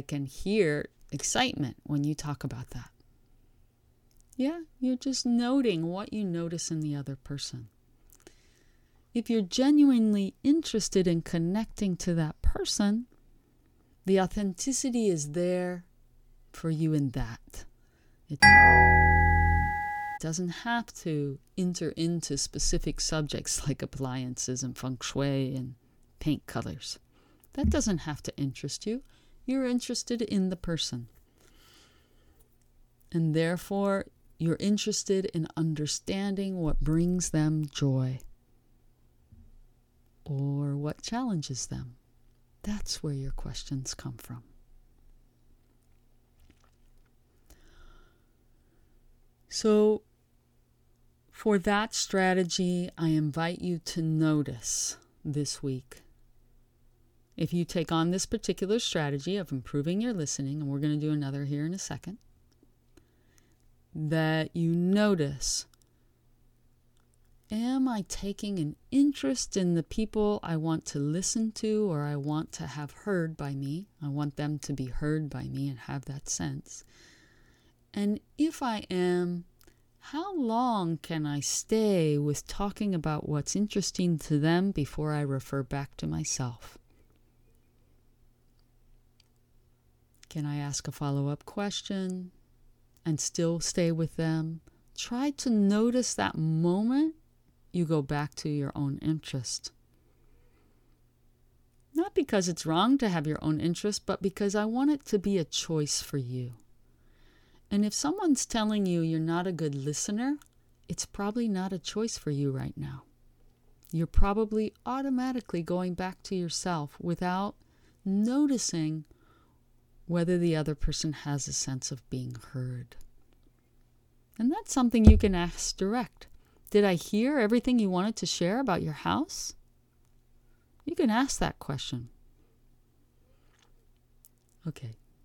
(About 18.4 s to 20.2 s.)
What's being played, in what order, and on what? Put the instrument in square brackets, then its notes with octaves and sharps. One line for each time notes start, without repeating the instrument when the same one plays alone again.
[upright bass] E1 [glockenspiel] G#5 G#6 B6